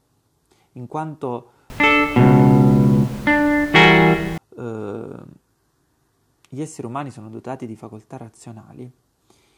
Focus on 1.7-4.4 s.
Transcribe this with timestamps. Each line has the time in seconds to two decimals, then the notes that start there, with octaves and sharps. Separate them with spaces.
1.80 D4 A4
2.16 C#2 G#2 B2
3.27 D4
3.74 E3 G3 F#4 G#4 A#4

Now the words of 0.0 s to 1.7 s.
in quanto